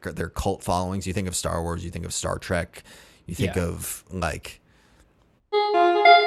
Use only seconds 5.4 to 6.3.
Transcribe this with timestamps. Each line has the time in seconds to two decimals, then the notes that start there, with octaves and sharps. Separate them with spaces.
5.53 G#4
5.74 F4
5.95 G#4
6.05 G#4 F5